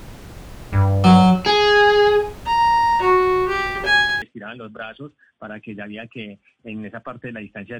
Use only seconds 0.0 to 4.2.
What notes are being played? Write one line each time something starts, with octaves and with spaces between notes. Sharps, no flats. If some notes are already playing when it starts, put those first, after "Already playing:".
G2
F#3
G#4
A#5
F#4
G4
G#5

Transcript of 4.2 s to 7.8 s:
estiraban los brazos para que ya había que en esa parte de la distancia de